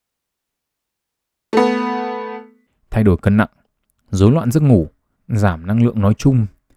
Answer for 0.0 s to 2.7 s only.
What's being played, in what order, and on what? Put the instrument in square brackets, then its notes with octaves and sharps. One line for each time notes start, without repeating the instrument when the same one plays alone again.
[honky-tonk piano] A3 B3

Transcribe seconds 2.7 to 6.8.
thay đổi cân nặng, rối loạn giấc ngủ, giảm năng lượng nói chung,